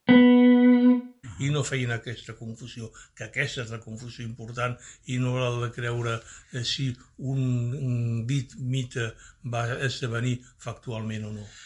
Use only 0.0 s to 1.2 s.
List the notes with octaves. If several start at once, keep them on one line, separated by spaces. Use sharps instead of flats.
B3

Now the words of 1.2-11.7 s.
i no feien aquesta confusió, que aquesta és la confusió important i no la de creure eh, si un, un dit mite va esdevenir factualment o no.